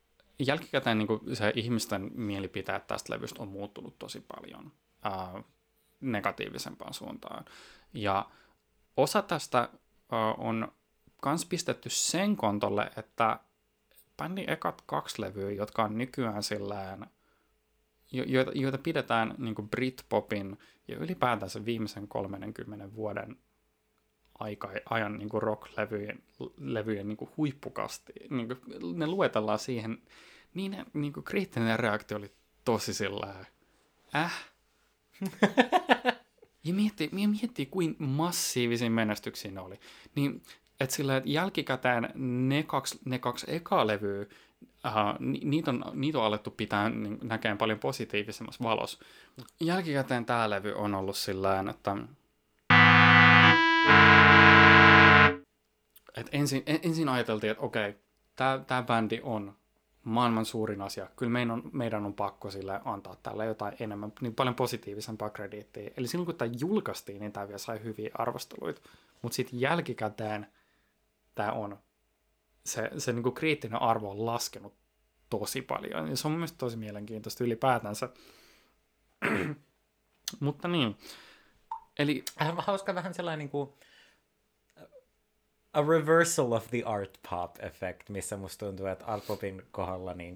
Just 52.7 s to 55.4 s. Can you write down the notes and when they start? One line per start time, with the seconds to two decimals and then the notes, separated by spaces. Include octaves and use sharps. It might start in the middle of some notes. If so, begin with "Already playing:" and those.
Already playing: G#2 E3 B3
53.41 E4
53.85 F#2 D3 G#3
54.29 E4